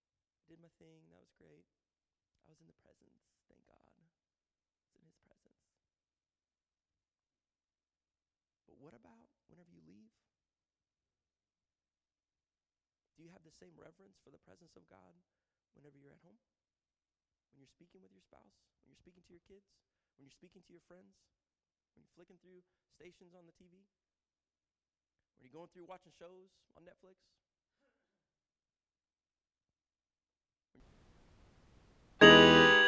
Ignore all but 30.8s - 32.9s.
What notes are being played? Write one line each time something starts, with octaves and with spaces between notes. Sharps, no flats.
E2 G#3 D#4 G4 B4 G#6 F7 F#7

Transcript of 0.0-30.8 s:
I did my thing. That was great. I was in the presence. Thank God. It's in His presence. But what about whenever you leave? Do you have the same reverence for the presence of God whenever you're at home? When you're speaking with your spouse? When you're speaking to your kids? When you're speaking to your friends? When you're flicking through stations on the TV? When you're going through watching shows on Netflix? When